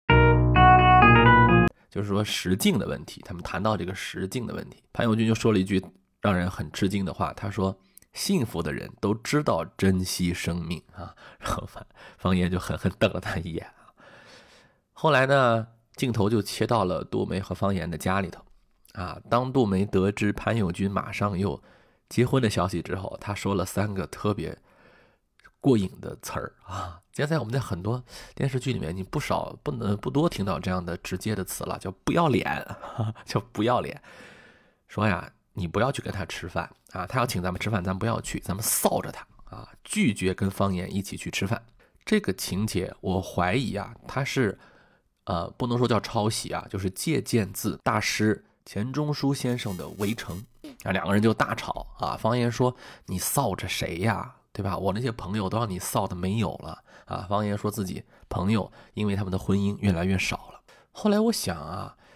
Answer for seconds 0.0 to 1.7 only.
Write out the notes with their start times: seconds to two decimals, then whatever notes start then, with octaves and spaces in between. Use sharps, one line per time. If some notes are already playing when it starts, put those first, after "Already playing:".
0.09 B1 A#4
0.56 B1 F#4
0.79 F#4
1.02 A#2 G#4
1.15 A#4
1.26 B4
1.48 F3 G#4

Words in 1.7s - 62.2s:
就是说实境的问题。他们谈到这个实境的问题，潘友军就说了一句让人很吃惊的话，他说。幸福的人都知道珍惜生命啊，然后方方言就狠狠瞪了他一眼啊。后来呢，镜头就切到了杜梅和方言的家里头啊。当杜梅得知潘友军马上又结婚的消息之后，他说了三个特别过瘾的词儿啊。现在我们在很多电视剧里面，你不少不能不多听到这样的直接的词了，叫不要脸，叫不要脸。说呀，你不要去跟他吃饭啊，他要请咱们吃饭，咱不要去，咱们臊着他啊，拒绝跟方言一起去吃饭。这个情节，我怀疑啊，他是呃，不能说叫抄袭啊，就是借鉴自大师钱钟书先生的《围城》啊，两个人就大吵啊，方言说你臊着谁呀？对吧？我那些朋友都让你臊的没有了啊！方言说自己朋友因为他们的婚姻越来越少了。后来我想啊，